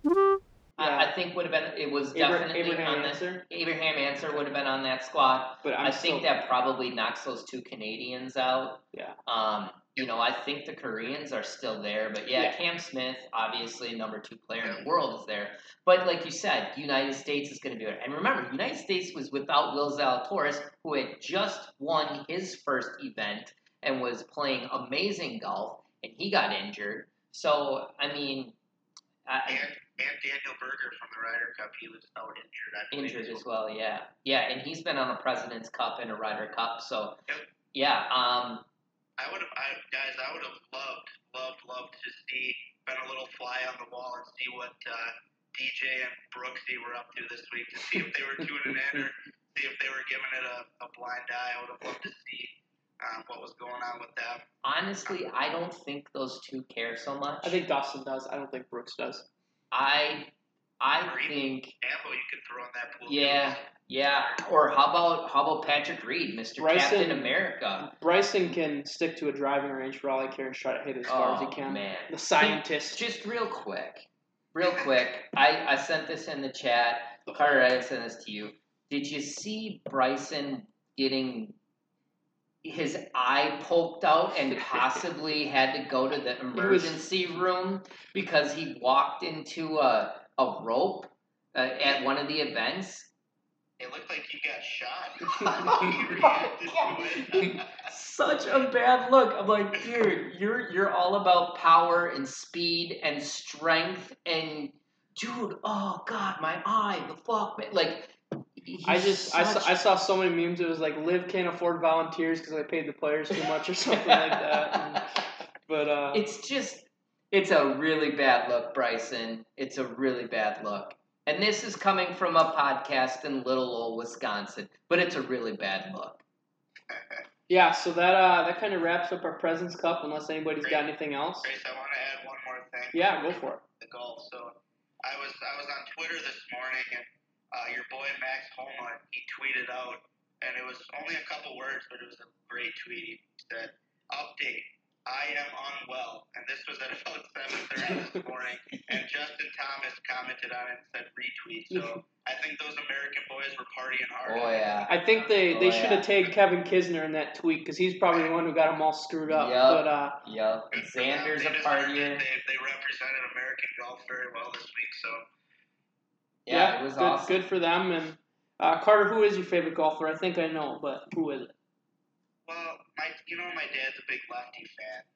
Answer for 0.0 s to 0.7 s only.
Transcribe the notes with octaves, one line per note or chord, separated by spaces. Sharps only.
D4
F4
G4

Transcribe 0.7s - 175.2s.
I, Yeah. I think would have been. It was Abra- definitely Abraham on the Answer, Abraham Ancer would have been on that squad. but I'm i still, think that probably knocks those two Canadians out. Yeah. Um, you know, I think the Koreans are still there, but yeah, Yeah. Cam Smith, obviously number two player in the world, is there. But like you said, United States is going to be there. And remember, United States was without Will Zalatoris, who had just won his first event and was playing amazing golf, and he got injured. So I mean, I, and, and Daniel Berger from the Ryder Cup, he was out injured. Injured as well. Yeah, yeah, and he's been on a President's Cup and a Ryder Cup. So Yep. yeah, um, I would have, I, guys, I would have loved, loved, loved to see, been a little fly on the wall and see what uh, DJ and Brooksy were up to this week to see if they were tuning in or see if they were giving it a, a blind eye. I would have loved to see um, what was going on with them. honestly, I don't think those two care so much. I think Dawson does. I don't think Brooks does. I I Or think Ambo, you could throw in that pool. yeah, yeah. Or how about how about Patrick Reed, Mr. Captain America? Bryson can stick to a driving range for all I care and try to hit as far as he Oh can. man, The scientist. Just real quick, real quick. I I sent this in the chat. Carter, I didn't send this to you. Did you see Bryson getting his eye poked out and possibly had to go to the was- emergency room because he walked into a, a rope uh, at one of the events. It looked like you got shot. you reacted to it. Such a bad look. I'm like, dude, you're you're all about power and speed and strength and dude, oh god, my eye, the fuck, man. like. he's I just I saw, I saw so many memes. It was like Liv can't afford volunteers because they paid the players too much or something like that. And- but uh, It's just, it's a really bad look, Bryson. It's a really bad look. And this is coming from a podcast in little old Wisconsin, but it's a really bad look. yeah, so that uh, that kind of wraps up our Presidents Cup. Unless anybody's got anything else. Grace, I want to add one more thing. Yeah, go for it. The golf. So I was I was on Twitter this morning, and uh, your boy Max Homa he tweeted out, and it was only a couple words, but it was a great tweet. He said, "Update: I am unwell," and this was at about 7:30 this morning. And Justin Thomas commented on it and said retweet. So I think those American boys were partying hard. Oh, yeah. I think they, they Oh, should yeah. have tagged Kevin Kisner in that tweet because he's probably the one who got them all screwed up. Yep. But uh, Yup. Good them. Xander's They a deserved partier. They, they represented American golf very well this week. So Yeah, it was good, awesome. good for them. And uh, Carter, who is your favorite golfer? I think I know, but who is it? Well, my you know my dad's a big lefty fan.